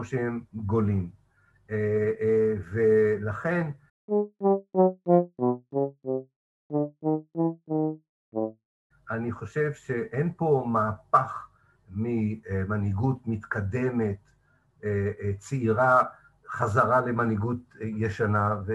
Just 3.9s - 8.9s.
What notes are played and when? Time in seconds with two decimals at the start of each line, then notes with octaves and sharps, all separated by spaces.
4.10 G#3
4.42 G3
4.76 F#3
5.08 F3
5.40 B2
5.74 C#3
6.06 C3
6.72 D3
7.04 D#3
7.37 E3
7.69 D#3
8.35 A2